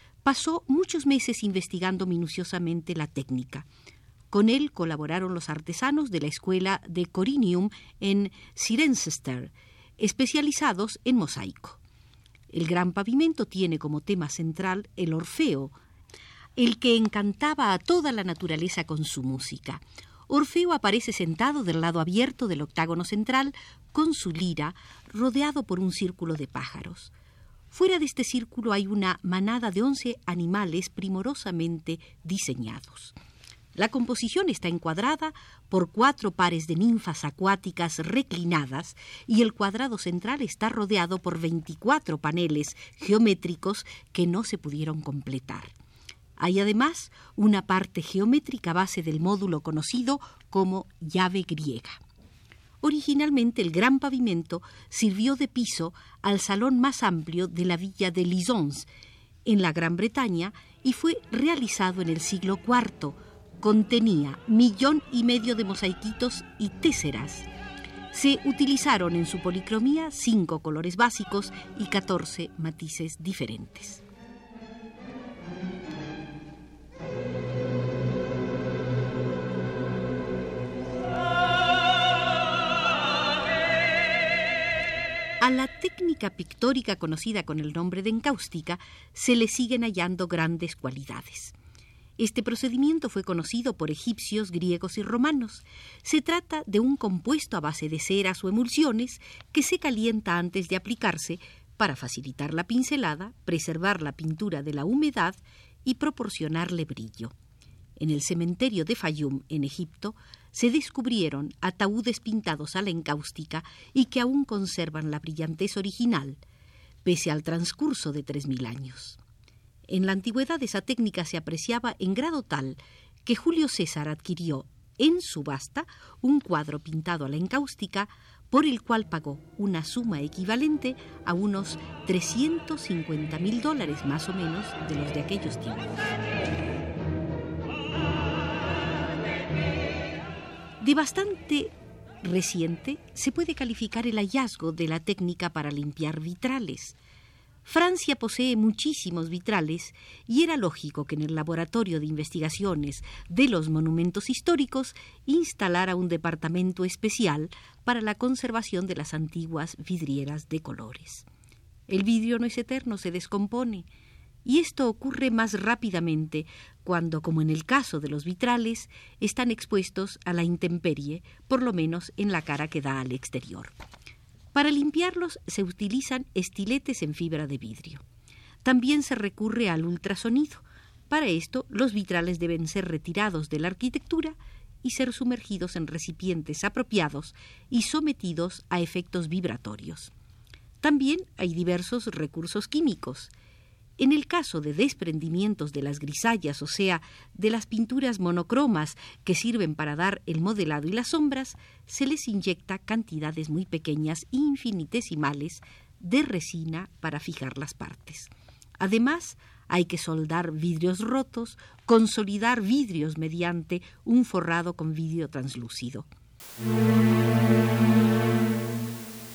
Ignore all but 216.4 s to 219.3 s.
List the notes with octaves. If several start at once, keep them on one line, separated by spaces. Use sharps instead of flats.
A#2 A3